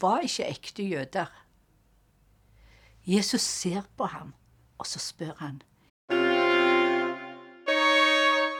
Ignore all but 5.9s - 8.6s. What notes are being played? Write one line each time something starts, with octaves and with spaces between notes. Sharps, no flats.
C3 C4 C#4 F4
D#4 C#5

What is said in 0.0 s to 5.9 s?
var ikke ekte jøder. Jesus ser på ham, og så spør han,